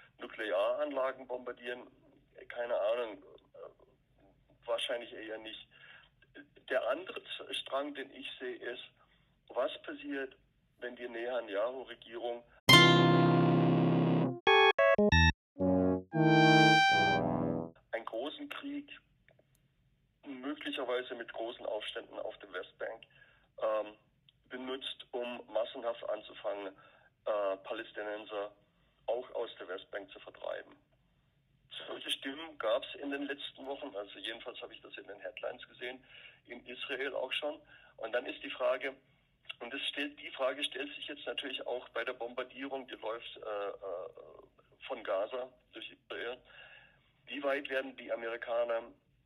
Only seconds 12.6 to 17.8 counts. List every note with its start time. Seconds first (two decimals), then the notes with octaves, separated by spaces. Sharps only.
12.69 C3 E3 F4 C6
14.47 G4 A4 G#5 C#6
14.79 C#5 E5
14.98 G#3
15.12 E2 A5 A#6
15.59 F#2 A#2 C#4
16.14 D#3 A3 E4 G5
16.91 B1 E2 G2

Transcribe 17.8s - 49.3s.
einen großen Krieg, möglicherweise mit großen Aufständen auf der Westbank, ähm, benutzt, um massenhaft anzufangen, äh, Palästinenser auch aus der Westbank zu vertreiben. Solche Stimmen gab es in den letzten Wochen, also jedenfalls habe ich das in den Headlines gesehen, in Israel auch schon. Und dann ist die Frage, und das stellt, die Frage stellt sich jetzt natürlich auch bei der Bombardierung, die läuft äh, äh von Gaza durch Israel. Wie weit werden die Amerikaner